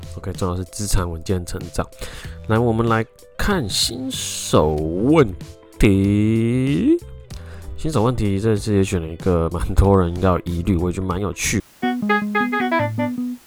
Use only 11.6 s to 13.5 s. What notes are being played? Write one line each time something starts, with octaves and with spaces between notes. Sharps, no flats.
B3 F#4
G#3
G#4
G#3
G#4
B3
G#4
B3 F#4
E4
A2 D4
B3 D4
B3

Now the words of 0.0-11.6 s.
OK，重要是资产稳健成长。来，我们来看新手问题。新手问题这次也选了一个蛮多人要疑虑，我也觉得蛮有趣。